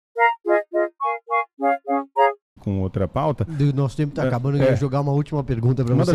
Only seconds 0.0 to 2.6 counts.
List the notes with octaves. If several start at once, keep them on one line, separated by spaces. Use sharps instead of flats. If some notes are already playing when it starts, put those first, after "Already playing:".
A#4 F5 A#5
F4 G#4 D#5
F4 G#4 D#5
A#4 F5 G#5 C#6
A#4 F5 G#5 C#6
C#4 G#4 C#5 F5
C#4 G#4 C#5 F5
G#4 C#5 F5 A#5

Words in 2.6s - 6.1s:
com outra pauta. O nosso tempo está é, acabando, eu é. ia jogar uma última pergunta para você.